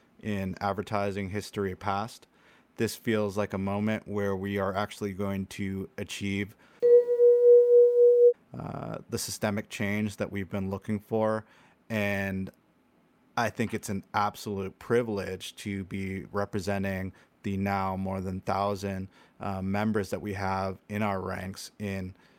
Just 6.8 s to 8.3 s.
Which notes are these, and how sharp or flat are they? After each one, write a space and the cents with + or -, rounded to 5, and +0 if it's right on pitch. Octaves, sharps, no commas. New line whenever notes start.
B4 -40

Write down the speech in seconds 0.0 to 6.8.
in advertising history past. This feels like a moment where we are actually going to achieve